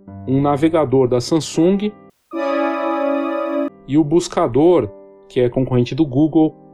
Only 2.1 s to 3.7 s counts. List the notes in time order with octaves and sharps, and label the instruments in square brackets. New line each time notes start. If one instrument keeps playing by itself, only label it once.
[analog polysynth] C#4 E4 D5 D#6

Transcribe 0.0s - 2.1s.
um navegador da Samsung